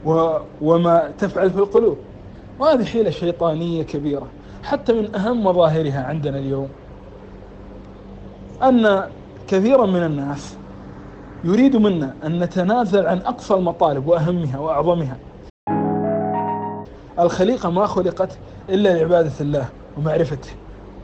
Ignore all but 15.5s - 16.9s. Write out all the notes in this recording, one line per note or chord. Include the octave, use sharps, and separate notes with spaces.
G#2 E3 G#3 C#4 G#5
F#5
E5
F#5
A#5
A#5
A#5